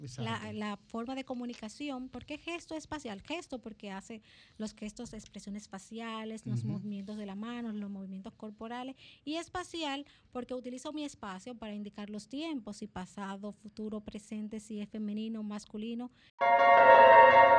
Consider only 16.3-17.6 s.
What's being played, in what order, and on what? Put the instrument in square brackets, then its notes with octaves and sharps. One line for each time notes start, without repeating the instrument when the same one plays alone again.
[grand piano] C#5 F5 [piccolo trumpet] A#5
[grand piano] C#5 F5
C5 E5
C#5
C5 E5
C5 E5
C#5 F5